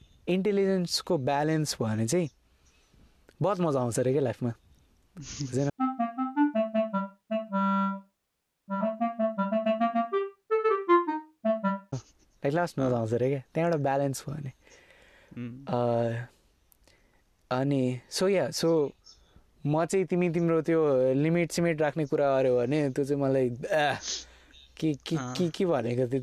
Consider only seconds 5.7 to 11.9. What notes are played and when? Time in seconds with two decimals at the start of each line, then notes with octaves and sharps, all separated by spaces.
5.80 C4
5.99 A#3
6.18 C4
6.36 D4
6.55 A3
6.74 A3
6.93 G3
7.31 A3
7.50 G3
8.70 G3
8.82 A3
9.01 A#3
9.19 A3
9.38 G3
9.52 A3
9.66 A3
9.80 A#3
9.95 A#3
10.13 G4
10.51 A4
10.64 A4
10.70 G4
10.88 F4
11.07 D#4
11.45 A3
11.64 G3